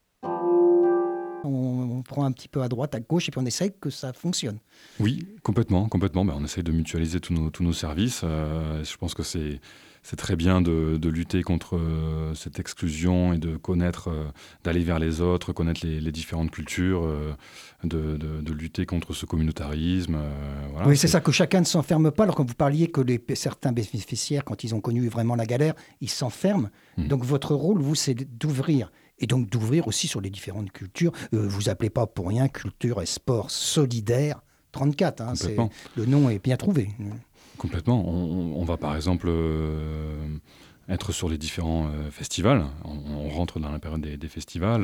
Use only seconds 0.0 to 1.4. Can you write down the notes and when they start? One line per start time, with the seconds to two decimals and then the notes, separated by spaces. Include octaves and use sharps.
0.23 F3 G3 C4
0.83 G4 G#4